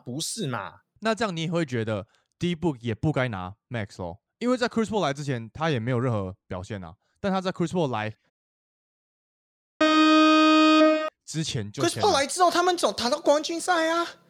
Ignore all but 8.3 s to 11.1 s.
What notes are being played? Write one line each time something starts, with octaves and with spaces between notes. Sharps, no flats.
D#4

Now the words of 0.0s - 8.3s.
不是嘛？那这样你也会觉得 D Book 也不该拿 Max 咯，因为在 Chris Paul 来之前，他也没有任何表现啊，但他在 Chris Paul 来